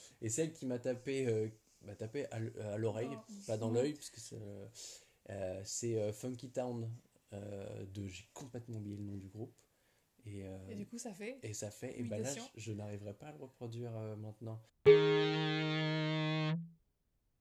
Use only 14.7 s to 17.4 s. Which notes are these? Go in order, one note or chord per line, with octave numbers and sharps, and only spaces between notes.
D#3 G#4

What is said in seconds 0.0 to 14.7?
Et celle qui m'a tapé, m'a tapé à, l'oreille, Oh. pas dans l'œil, parce que c'est, euh, euh, c'est euh, Funky Town de j'ai complètement oublié le nom du groupe. Et, et du coup, ça fait. Et ça fait. Et bah là, je, n'arriverai pas à le reproduire maintenant.